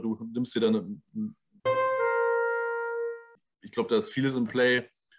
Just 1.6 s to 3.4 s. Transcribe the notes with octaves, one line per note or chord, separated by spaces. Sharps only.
C5
A#4